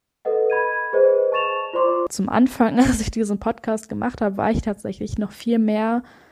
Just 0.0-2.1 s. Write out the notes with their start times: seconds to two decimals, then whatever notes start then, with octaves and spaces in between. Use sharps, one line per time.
0.25 A4 B4 D#5 F#5
0.50 B5 G#6 D#7
0.93 G#4 B4 C5 D5 D#5
1.32 A5 C#6 A6 E7 F7
1.73 F4 C5 D5 C6 D6